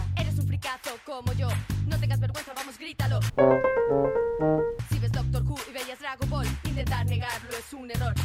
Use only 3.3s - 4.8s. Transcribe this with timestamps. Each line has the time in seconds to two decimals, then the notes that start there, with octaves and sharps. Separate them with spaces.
3.38 C3 C#5
3.51 C5
3.64 C5
3.76 A#4
3.89 C#3 A4
4.04 C5
4.15 A#4
4.41 D#3 A#4
4.58 A#4